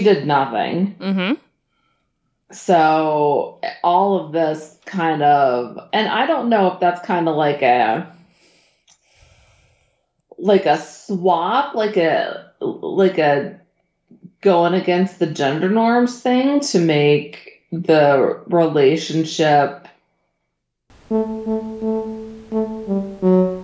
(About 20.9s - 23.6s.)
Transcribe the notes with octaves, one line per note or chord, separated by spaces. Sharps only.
A3
A3
A3
A3
G3
F#3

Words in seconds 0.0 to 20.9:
did nothing. Mhm. So all of this kind of, and I don't know if that's kind of like a, like a swap, like a, like a going against the gender norms thing to make the relationship